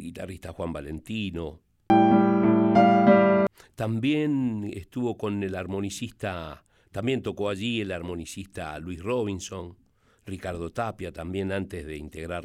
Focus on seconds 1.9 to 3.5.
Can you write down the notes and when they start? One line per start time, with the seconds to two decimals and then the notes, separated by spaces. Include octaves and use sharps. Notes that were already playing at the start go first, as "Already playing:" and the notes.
Already playing: A2 G3 G5
2.11 G3
2.43 A2
2.75 G3 F5
3.07 G3